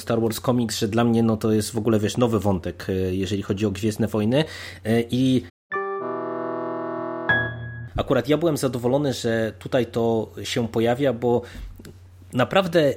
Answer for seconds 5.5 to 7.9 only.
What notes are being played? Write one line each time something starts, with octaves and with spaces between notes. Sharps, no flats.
G3 G4 D6 A6
B2 E3
E2 A#2 G#6